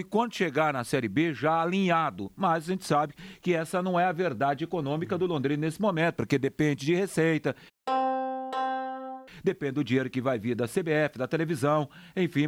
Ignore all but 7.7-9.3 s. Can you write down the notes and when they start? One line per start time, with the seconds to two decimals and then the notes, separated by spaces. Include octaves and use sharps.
7.87 C4
8.53 C4